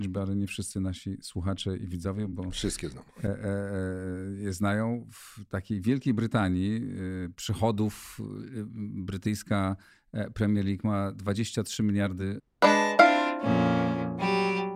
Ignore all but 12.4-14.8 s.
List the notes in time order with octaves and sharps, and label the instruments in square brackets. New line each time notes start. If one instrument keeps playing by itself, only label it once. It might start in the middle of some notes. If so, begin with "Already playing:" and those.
[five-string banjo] G#3 D4 B4 [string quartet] A5 A#6
[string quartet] C4 D4 F4 [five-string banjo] E4 F5
[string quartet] F2 A#2 C#4
F#3 G3 G4